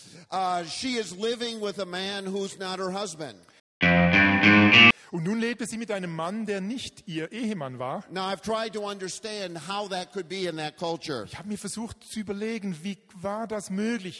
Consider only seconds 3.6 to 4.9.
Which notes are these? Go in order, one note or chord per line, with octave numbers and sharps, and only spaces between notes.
F2
G2
G#2
A#2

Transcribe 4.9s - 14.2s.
Und nun lebte sie mit einem Mann, der nicht ihr Ehemann war. Now, I've tried to understand how that could be in that culture. Ich habe mir versucht zu überlegen, wie war das möglich